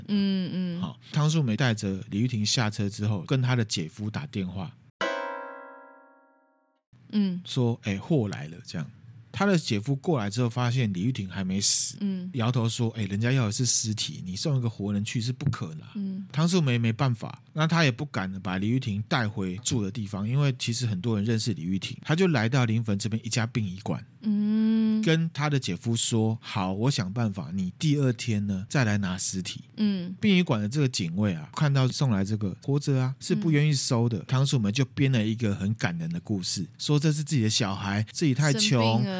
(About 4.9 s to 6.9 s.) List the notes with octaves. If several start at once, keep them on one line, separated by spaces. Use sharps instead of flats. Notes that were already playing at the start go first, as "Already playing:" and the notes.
C4 C#4 D#4 E4 B4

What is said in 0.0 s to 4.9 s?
嗯嗯。好，汤素梅带着李玉婷下车之后，跟她的姐夫打电话，